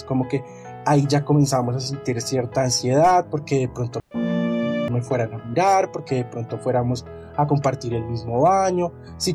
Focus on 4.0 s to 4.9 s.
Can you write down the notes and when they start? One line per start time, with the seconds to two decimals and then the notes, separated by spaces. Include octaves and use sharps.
4.14 F3 A#3 D5
4.62 D3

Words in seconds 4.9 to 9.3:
me fueran a mirar, porque de pronto fuéramos a compartir el mismo baño, si